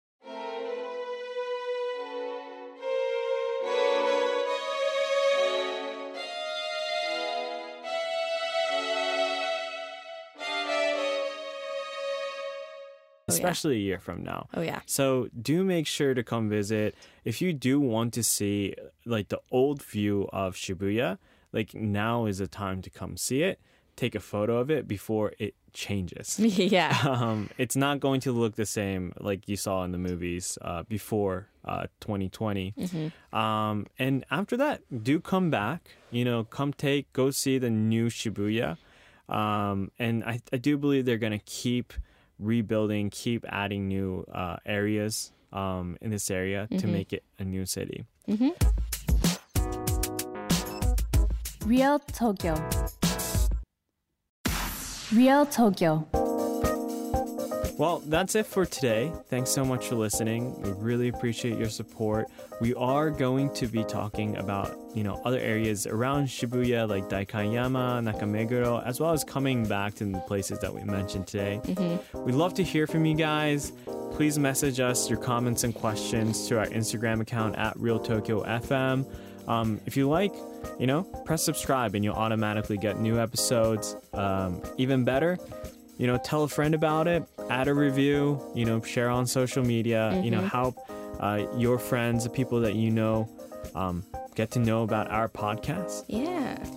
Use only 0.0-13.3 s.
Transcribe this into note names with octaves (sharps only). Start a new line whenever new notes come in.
A3 C4 F4 A#4
B4
C#4 F#4 A4
A#4 C5
A#3 D4 F#4 A4 B4 C#5
B4 C#5
C#5 D#5
A3 C#4 F#4
D#5 F5
B3 E4 G#4
E5 F#5
C#4 F#4 A4
D4 G4 D#5 F5
D5 E5
C#5 D#5
C#5 D#5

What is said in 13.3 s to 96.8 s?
especially a year from now. Oh, yeah. So do make sure to come visit. If you do want to see like the old view of Shibuya, like now is the time to come see it. Take a photo of it before it changes. yeah. um, it's not going to look the same like you saw in the movies uh, before uh, 2020. Um, and after that, do come back. You know, come take, go see the new Shibuya. Um, and I, I do believe they're going to keep rebuilding, keep adding new uh, areas um, in this area to make it a new city. Real Tokyo. Real Tokyo. Well, that's it for today. Thanks so much for listening. We really appreciate your support. We are going to be talking about, you know, other areas around Shibuya like Daikanyama, Nakameguro, as well as coming back to the places that we mentioned today. Mm-hmm. We'd love to hear from you guys. Please message us your comments and questions to our Instagram account at Real Tokyo FM. Um, if you like, you know, press subscribe and you'll automatically get new episodes. Um, even better, you know, tell a friend about it, add a review, you know, share on social media, you know, help uh, your friends, the people that you know, um, get to know about our podcast. Yeah.